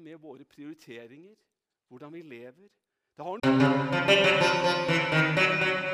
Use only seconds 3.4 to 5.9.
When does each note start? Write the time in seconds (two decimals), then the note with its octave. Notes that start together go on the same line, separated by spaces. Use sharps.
3.43 C3
3.60 C#3
3.92 F3
4.08 G3
4.24 F#3
4.41 F3
4.64 F3
4.88 E3
5.12 D#3
5.37 F#3
5.61 F#3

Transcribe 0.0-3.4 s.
med våre prioriteringer, hvordan vi lever. Det har